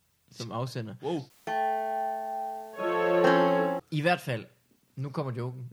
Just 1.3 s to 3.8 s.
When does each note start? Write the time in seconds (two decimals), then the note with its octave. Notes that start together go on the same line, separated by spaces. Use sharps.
1.47 A3 G5
2.79 F3 F4 A4 C#5 D#5
3.24 C4 C#4 E4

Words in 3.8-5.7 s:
I hvert fald, nu kommer joken.